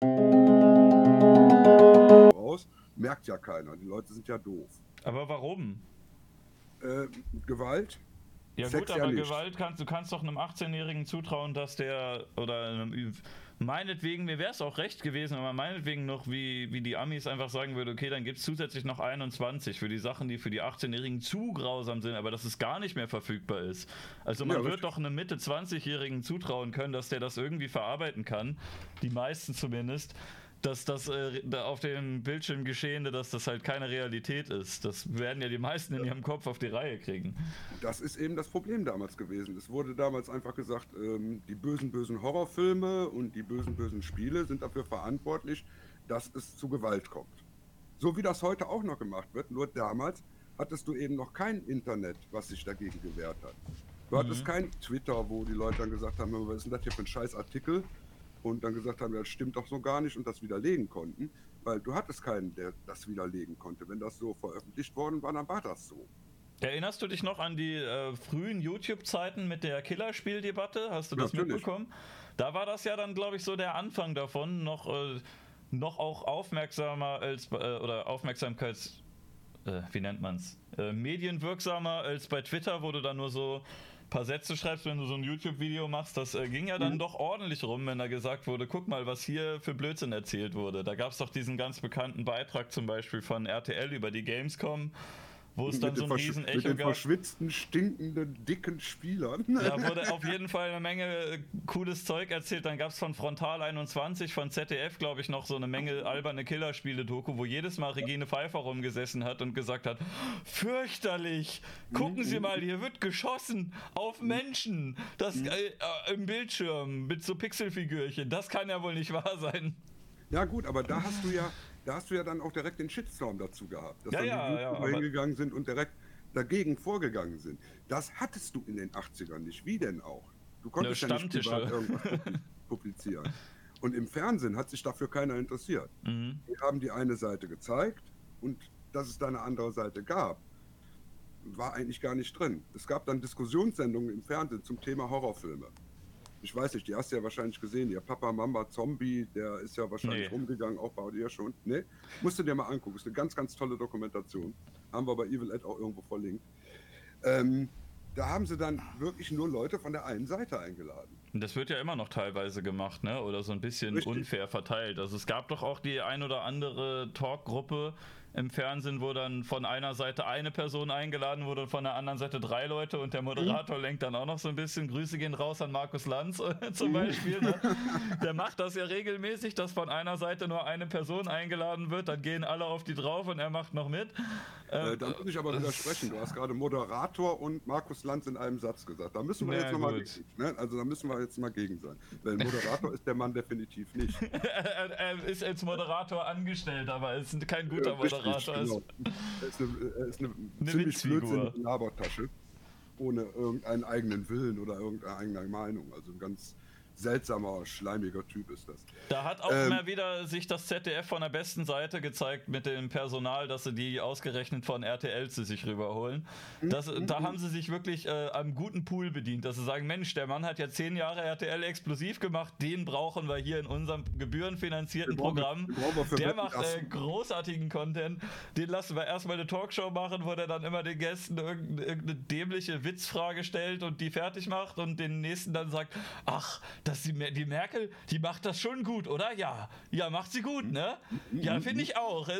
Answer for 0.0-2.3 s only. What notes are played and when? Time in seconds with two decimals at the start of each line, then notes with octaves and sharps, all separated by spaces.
0.02 C3
0.17 G#3
0.32 C4
0.47 G#3
0.61 G#3
0.75 C4
0.91 C4
1.05 C3
1.21 G#3
1.35 B3
1.50 B3
1.64 G#3
1.79 G#3
1.94 B3
2.09 G#3